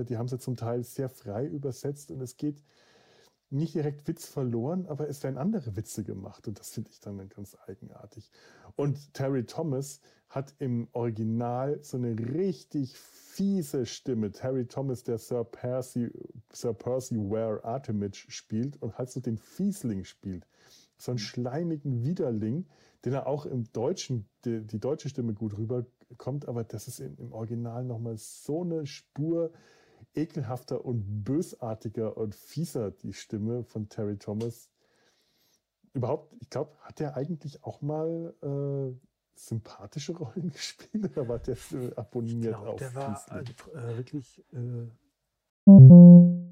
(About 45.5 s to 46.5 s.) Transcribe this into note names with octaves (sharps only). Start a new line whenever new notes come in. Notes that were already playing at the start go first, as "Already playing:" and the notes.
G3
C3
F3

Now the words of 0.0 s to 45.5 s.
Die haben sie zum Teil sehr frei übersetzt und es geht nicht direkt Witz verloren, aber es werden andere Witze gemacht und das finde ich dann ganz eigenartig. Und Terry Thomas hat im Original so eine richtig fiese Stimme. Terry Thomas, der Sir Percy, Sir Percy Ware Artemis spielt und halt so den Fiesling spielt. So einen schleimigen Widerling, den er auch im Deutschen, die, die deutsche Stimme gut rüberkommt, aber das ist im, im Original nochmal so eine Spur ekelhafter und bösartiger und fieser, die Stimme von Terry Thomas. Überhaupt, ich glaube, hat er eigentlich auch mal äh, sympathische Rollen gespielt oder war der abonniert glaub, auf Der war äh, wirklich äh,